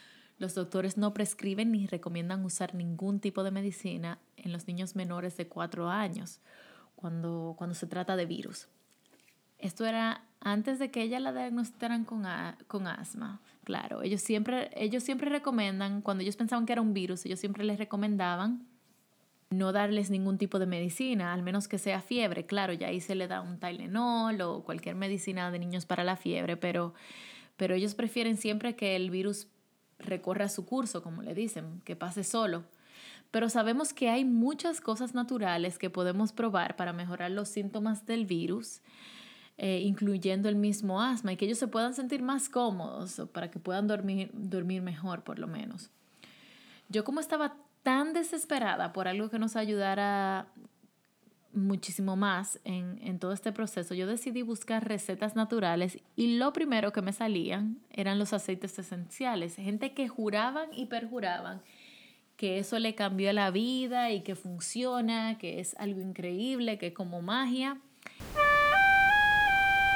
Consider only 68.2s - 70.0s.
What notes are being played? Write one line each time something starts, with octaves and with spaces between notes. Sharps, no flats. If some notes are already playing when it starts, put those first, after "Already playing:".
D5
G5
G#5
G5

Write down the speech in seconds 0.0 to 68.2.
los doctores no prescriben ni recomiendan usar ningún tipo de medicina en los niños menores de 4 años cuando, cuando se trata de virus. Esto era antes de que ella la diagnosticaran con, con asma. Claro, ellos siempre, ellos siempre recomiendan, cuando ellos pensaban que era un virus, ellos siempre les recomendaban no darles ningún tipo de medicina, al menos que sea fiebre. Claro, ya ahí se le da un Tylenol o cualquier medicina de niños para la fiebre, pero, pero ellos prefieren siempre que el virus recorra su curso, como le dicen, que pase solo. Pero sabemos que hay muchas cosas naturales que podemos probar para mejorar los síntomas del virus, eh, incluyendo el mismo asma, y que ellos se puedan sentir más cómodos o para que puedan dormir, dormir mejor, por lo menos. Yo como estaba tan desesperada por algo que nos ayudara muchísimo más en, en, todo este proceso, yo decidí buscar recetas naturales y lo primero que me salían eran los aceites esenciales. Gente que juraban y perjuraban que eso le cambió la vida y que funciona, que es algo increíble, que es como magia.